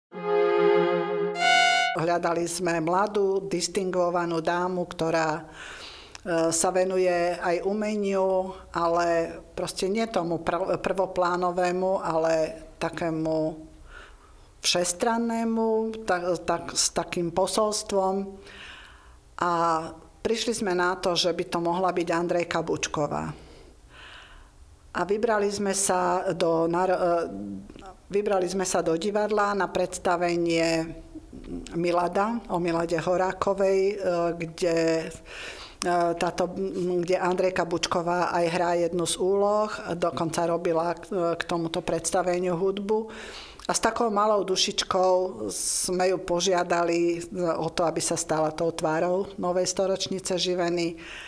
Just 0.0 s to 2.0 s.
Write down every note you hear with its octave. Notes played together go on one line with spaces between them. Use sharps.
F3 G#4
F5 F#5